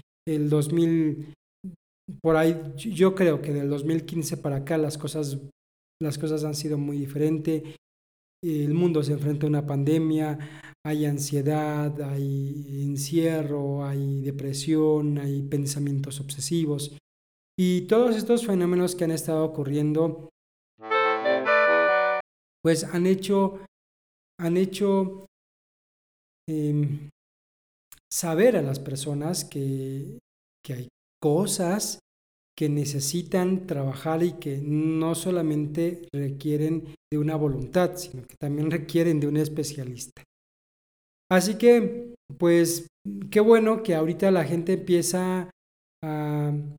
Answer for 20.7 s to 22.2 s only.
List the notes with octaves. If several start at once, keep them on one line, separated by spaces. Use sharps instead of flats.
A2
A4 C5
A2
C3 D5
A3 B4 D5
E2
F#3